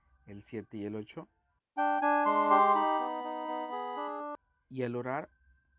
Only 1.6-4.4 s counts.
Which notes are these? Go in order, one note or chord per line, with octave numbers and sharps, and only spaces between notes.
D4 G5
D4 G#5
G#3 C6
G4 C6
D#4 B5
B3
D#4
B3
G#4
D4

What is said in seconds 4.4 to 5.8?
Y al orar,